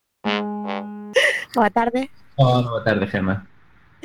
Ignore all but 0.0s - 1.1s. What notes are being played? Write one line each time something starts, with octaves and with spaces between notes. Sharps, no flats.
G#2 G#3
G2